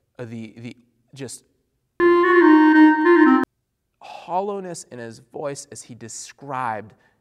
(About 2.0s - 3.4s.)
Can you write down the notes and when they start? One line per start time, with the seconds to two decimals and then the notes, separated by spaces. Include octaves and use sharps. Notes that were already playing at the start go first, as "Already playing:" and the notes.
Already playing: F4
2.24 F#4
2.33 F4
2.42 D#4
2.74 D#4
3.05 F4
3.16 D#4
3.26 C4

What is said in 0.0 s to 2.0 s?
the, the just